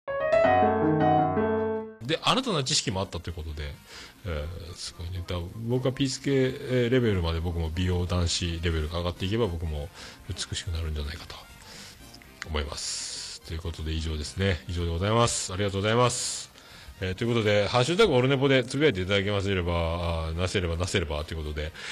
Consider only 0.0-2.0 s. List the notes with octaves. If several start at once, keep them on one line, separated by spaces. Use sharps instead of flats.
C#5
D#5
E5
F#2 D#5 F#5
A3
D#3
F#2 D#5 F#5
F#2
A3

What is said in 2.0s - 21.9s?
で、新たな知識もあったということで、えー、すごいね。だ僕はピースケレベルまで僕も美容男子レベルが上がっていけば僕も美しくなるんじゃないかと思います。ということで以上ですね。以上でございます。ありがとうございます。えーということで、ハッシュタグオルネポでつぶやいていただけますれば、なせればなせればということで、